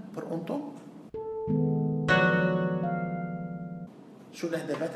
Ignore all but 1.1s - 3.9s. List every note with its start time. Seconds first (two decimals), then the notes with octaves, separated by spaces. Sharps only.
1.14 A4
1.47 D#3 G#3 B3
2.08 F3 F#3 F#4 B4 D5
2.83 F5